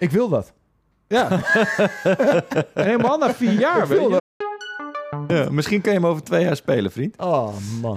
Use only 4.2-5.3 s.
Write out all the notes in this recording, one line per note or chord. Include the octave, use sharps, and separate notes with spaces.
G#4
F#6
D4
D5
D3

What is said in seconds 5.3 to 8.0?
Ja, misschien kun je hem over twee jaar spelen, vriend. Oh, man.